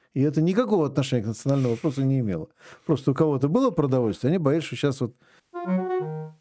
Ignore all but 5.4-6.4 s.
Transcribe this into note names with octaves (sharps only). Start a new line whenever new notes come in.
F4
F#3
F#4
F#4
D#3